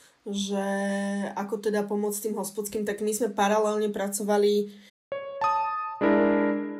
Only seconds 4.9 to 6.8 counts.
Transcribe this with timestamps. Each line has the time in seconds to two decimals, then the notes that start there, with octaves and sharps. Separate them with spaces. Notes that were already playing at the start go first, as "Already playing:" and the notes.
5.12 C#5
5.41 A5 D#6
6.01 G#3 D4 E4 A#4